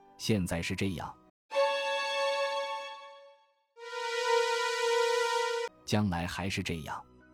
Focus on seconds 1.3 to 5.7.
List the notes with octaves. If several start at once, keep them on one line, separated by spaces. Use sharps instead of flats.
C#5 A5 C#6
A#4 B4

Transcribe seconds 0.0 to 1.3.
现在是这样。